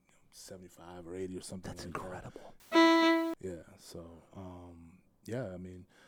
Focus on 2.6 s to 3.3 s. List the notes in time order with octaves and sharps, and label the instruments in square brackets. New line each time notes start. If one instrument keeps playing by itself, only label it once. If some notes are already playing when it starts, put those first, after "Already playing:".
[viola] E4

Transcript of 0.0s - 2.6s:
75 or 80 or something. That's like that. incredible.